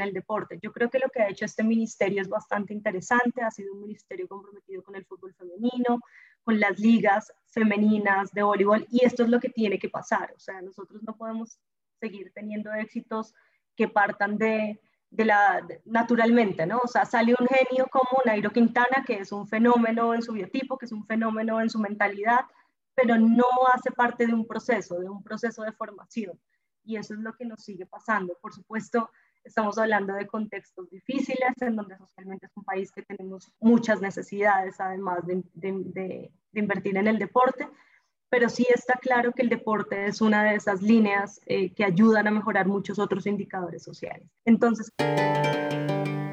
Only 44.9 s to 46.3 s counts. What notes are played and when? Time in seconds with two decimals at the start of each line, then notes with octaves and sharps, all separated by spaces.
44.99 D3 G#4 A#4
45.17 G3 A4 B4
45.35 D3
45.44 A#4 C5
45.53 D3
45.71 D3
45.89 G3
46.05 G3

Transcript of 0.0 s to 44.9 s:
el deporte. Yo creo que lo que ha hecho este ministerio es bastante interesante, ha sido un ministerio comprometido con el fútbol femenino, con las ligas femeninas de voleibol, y esto es lo que tiene que pasar. O sea, nosotros no podemos seguir teniendo éxitos que partan de, de la naturalmente, ¿no? O sea, sale un genio como Nairo Quintana, que es un fenómeno en su biotipo, que es un fenómeno en su mentalidad, pero no hace parte de un proceso, de un proceso de formación y eso es lo que nos sigue pasando. Por supuesto, estamos hablando de contextos difíciles, en donde socialmente es un país que tenemos muchas necesidades, además de, de, invertir en el deporte, pero sí está claro que el deporte es una de esas líneas eh, que ayudan a mejorar muchos otros indicadores sociales. Entonces